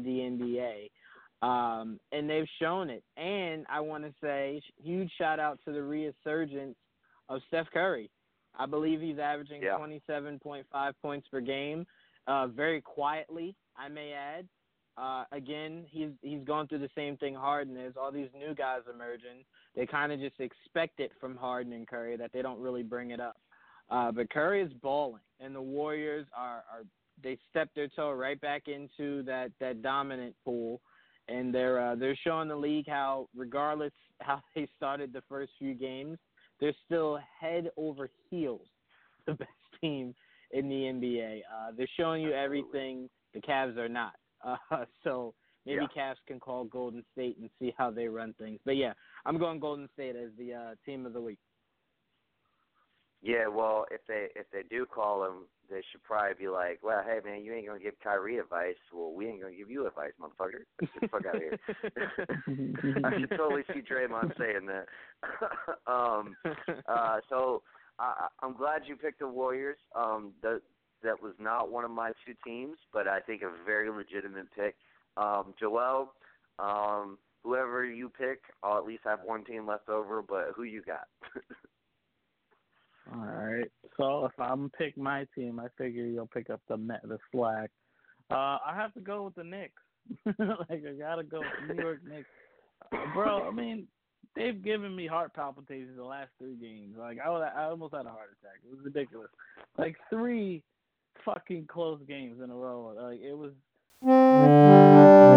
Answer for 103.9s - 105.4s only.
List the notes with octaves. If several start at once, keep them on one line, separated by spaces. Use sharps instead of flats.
C4
D3
G3
D4
C3